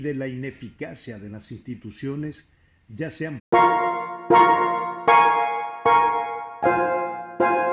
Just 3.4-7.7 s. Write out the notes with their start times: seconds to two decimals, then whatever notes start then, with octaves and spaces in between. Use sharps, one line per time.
3.52 F4 A#4 F5 A#5 C#6
4.30 F4 A#4 F5 A#5 C#6
5.08 A#4 F5 G#5 C#6
5.85 A#4 F5 G#5 C#6
6.63 F4 C5 F5 G#5
7.40 F4 C5 F5 G#5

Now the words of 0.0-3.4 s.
de la ineficacia de las instituciones ya sean